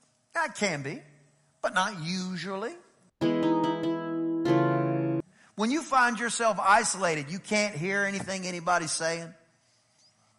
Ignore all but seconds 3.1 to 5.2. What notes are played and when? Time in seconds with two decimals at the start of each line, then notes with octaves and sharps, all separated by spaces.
3.21 E3 G#3 B3 E4
3.43 D#4
3.64 E4
3.83 E4
4.45 C#3 E3 A3 F4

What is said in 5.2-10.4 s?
When you find yourself isolated, you can't hear anything anybody's saying.